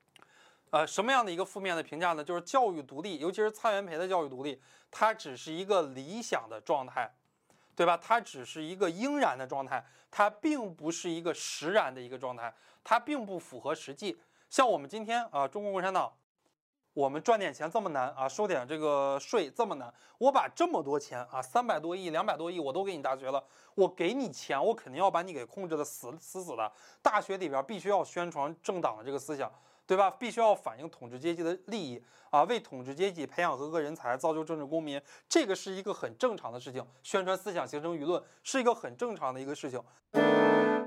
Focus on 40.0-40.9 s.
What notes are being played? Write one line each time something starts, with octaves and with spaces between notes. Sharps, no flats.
D#3 A3 B3 D4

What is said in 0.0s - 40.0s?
呃，什么样的一个负面的评价呢？就是教育独立，尤其是蔡元培的教育独立，它只是一个理想的状态，对吧？它只是一个应然的状态，它并不是一个实然的一个状态，它并不符合实际。像我们今天啊，中国共产党，我们赚点钱这么难啊，收点这个税这么难，我把这么多钱啊，三百多亿、两百多亿，我都给你大学了，我给你钱，我肯定要把你给控制的死死死的。大学里边必须要宣传政党的这个思想。对吧？必须要反映统治阶级的利益啊，为统治阶级培养合格人才，造就政治公民，这个是一个很正常的事情。宣传思想，形成舆论，是一个很正常的一个事情